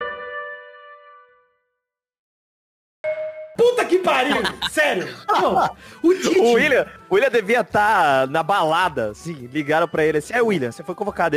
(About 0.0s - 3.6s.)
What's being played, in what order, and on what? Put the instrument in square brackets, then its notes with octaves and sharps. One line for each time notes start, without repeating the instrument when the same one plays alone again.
[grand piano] B4 [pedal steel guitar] D5
[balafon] D#5